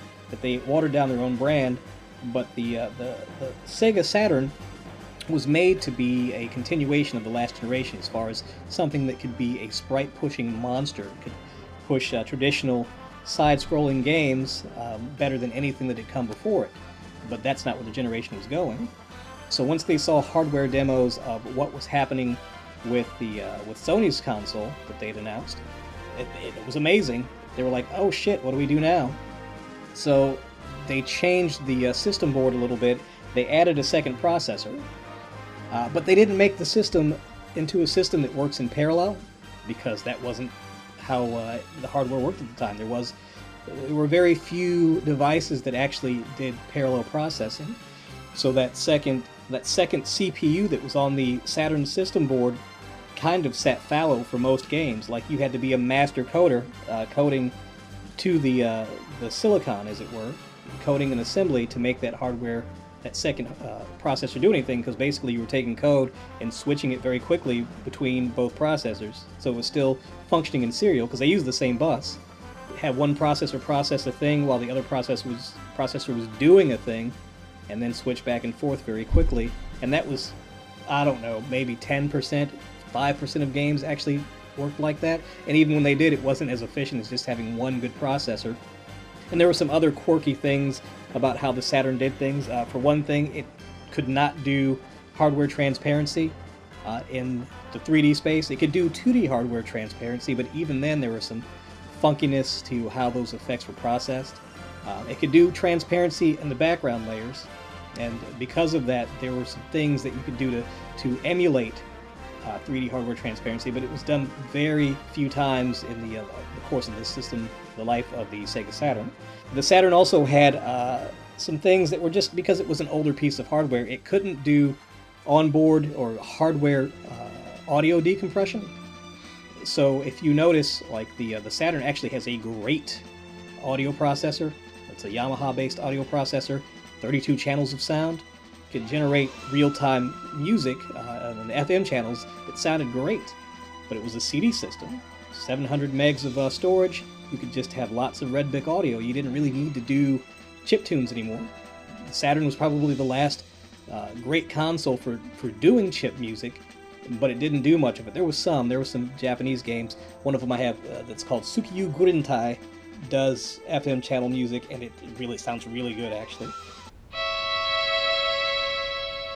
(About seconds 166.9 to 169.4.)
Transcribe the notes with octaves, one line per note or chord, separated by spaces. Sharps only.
C#5 E5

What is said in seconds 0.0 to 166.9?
that they watered down their own brand but the, uh, the the Sega Saturn was made to be a continuation of the last generation as far as something that could be a sprite pushing monster, could push uh, traditional side scrolling games um, better than anything that had come before it. But that's not where the generation was going. So once they saw hardware demos of what was happening with the uh, with Sony's console that they'd announced, it, it was amazing. They were like, "Oh shit, what do we do now?" So they changed the uh, system board a little bit. They added a second processor, uh, but they didn't make the system into a system that works in parallel because that wasn't how uh, the hardware worked at the time. There was there were very few devices that actually did parallel processing. So that second that second CPU that was on the Saturn system board kind of sat fallow for most games. Like you had to be a master coder, uh, coding to the uh, the silicon, as it were, coding and assembly to make that hardware that second uh, processor do anything because basically you were taking code and switching it very quickly between both processors. So it was still functioning in serial because they used the same bus. Have one processor process a thing while the other processor was processor was doing a thing, and then switch back and forth very quickly. And that was, I don't know, maybe 10%, 5% of games actually worked like that. And even when they did, it wasn't as efficient as just having one good processor. And there were some other quirky things about how the Saturn did things. Uh, for one thing, it could not do hardware transparency uh, in the 3D space. It could do 2D hardware transparency, but even then, there was some funkiness to how those effects were processed. Uh, it could do transparency in the background layers, and because of that, there were some things that you could do to, to emulate uh, 3D hardware transparency, but it was done very few times in the, uh, the course of the system, the life of the Sega Saturn. The Saturn also had uh, some things that were just because it was an older piece of hardware, it couldn't do onboard or hardware uh, audio decompression. So if you notice, like the uh, the Saturn actually has a great audio processor. It's a Yamaha-based audio processor, 32 channels of sound could generate real-time music uh, FM channels that sounded great, but it was a CD system. 700 megs of uh, storage. You could just have lots of Redbook audio. You didn't really need to do chip tunes anymore. The Saturn was probably the last uh, great console for, for doing chip music, but it didn't do much of it. There was some. There were some Japanese games. One of them I have uh, that's called Tsukiyu Gurentai does FM channel music, and it really sounds really good actually